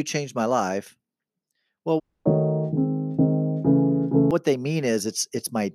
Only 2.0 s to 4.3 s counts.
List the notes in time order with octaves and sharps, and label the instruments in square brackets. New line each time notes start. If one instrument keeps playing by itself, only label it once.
[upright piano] D#3 A3 D#4 F#4 C#5
D#3 G#3 C4
D#3 G#3 C4
C#3 E3 A3
C#3 E3 A3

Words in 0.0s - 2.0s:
changed my life. Well,